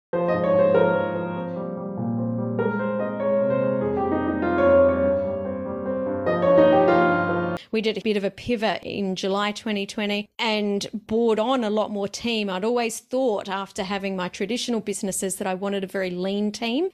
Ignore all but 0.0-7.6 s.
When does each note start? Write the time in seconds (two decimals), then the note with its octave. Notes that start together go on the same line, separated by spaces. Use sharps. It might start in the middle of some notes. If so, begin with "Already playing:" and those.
0.13 F3 C5
0.28 G#2 D#5
0.44 C#5
0.54 G#2
0.59 C5
0.75 F3 A#4
0.95 F3
1.15 F3
1.36 C4
1.56 G3
1.77 G3
1.97 A#2
2.18 C4
2.38 G3
2.59 G#3 A#4
2.79 G#3 C5
2.99 C4 D#5
3.20 G#3 C#5
3.41 C3
3.50 C5
3.61 G#3
3.81 F2 G#4
3.97 G4
4.02 F2
4.12 D#4
4.22 G3
4.27 D#4
4.42 F2 F4
4.58 C#5
4.63 F2
4.73 C#5
4.84 G3
4.89 C#5
5.04 G2
5.24 G3
5.45 C4
5.66 G3
5.86 C4
6.06 G2
6.26 F3 D#5
6.42 G2 C#5
6.58 D#4
6.68 F3 G4
6.88 F3 F4
7.08 G2
7.29 F3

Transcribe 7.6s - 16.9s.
We did a bit of a pivot in July 2020 and brought on a lot more team. I'd always thought after having my traditional businesses that I wanted a very lean team.